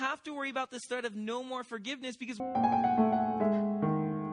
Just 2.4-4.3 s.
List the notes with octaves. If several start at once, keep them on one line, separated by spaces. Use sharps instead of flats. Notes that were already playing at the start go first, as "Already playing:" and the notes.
Already playing: C4 F#5
A#2 G5
G#5
G5
F#5
A3
F#5
G#3 E5
D#3